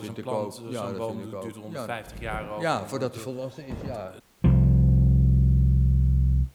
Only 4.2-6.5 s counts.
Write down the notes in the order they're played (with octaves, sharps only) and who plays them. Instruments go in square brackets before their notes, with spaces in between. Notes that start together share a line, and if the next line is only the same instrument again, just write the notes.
[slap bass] C2 F3